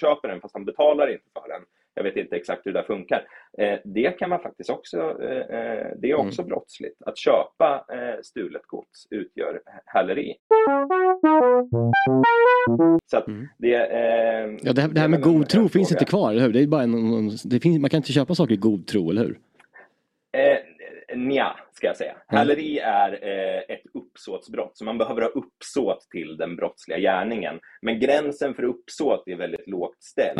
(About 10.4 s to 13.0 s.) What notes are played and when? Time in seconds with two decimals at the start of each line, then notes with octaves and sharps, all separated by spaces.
10.51 A4
10.67 C#4
10.90 F#4
11.23 D#4
11.40 B3
11.72 A#2
11.93 G5
12.07 C3
12.23 A#4
12.45 B4
12.67 A#2
12.79 E3